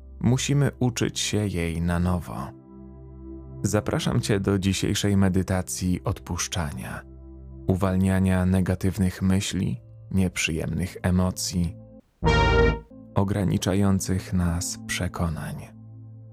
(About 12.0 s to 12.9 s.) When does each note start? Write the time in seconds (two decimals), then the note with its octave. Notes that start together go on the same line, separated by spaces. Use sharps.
12.22 A1 D#2 A#4